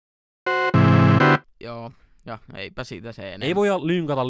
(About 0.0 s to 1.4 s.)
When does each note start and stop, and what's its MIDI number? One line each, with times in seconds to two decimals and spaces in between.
0.47 0.69 66
0.47 0.69 72
0.74 1.18 44
0.74 1.18 48
0.74 1.18 52
1.20 1.35 50
1.20 1.35 59
1.20 1.35 64
1.20 1.35 66
1.20 1.35 67
1.20 1.35 72